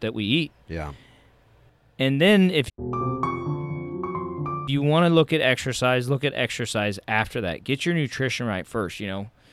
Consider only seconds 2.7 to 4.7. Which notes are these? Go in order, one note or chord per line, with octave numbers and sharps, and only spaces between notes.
E1
D6
C3
F2 C#6
D3
F2
F#3
C#6
F2 C6
D3
D6